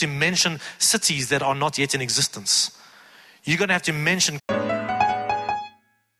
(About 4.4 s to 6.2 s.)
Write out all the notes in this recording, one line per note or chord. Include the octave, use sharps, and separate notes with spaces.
A2 G#3 B3 D4 C#5
E5
F#5
G#5
F#5
G#5
G#5